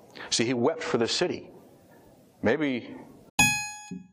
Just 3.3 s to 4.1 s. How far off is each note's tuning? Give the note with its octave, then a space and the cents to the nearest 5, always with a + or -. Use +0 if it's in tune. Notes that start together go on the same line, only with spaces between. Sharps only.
G#5 +15